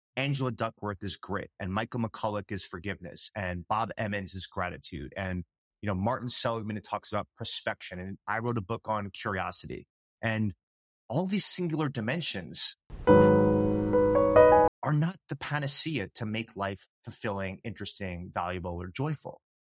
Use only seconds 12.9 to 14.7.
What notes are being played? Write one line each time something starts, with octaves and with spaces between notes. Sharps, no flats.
G#2 D#3 F#3 B4
B4
C#5
B4 D#5
G#5